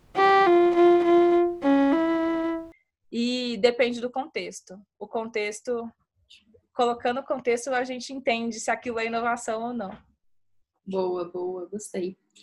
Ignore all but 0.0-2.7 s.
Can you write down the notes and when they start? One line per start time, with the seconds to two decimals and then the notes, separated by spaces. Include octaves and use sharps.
0.17 G4
0.46 F4
0.75 F4
1.04 F4
1.63 C#4
1.92 E4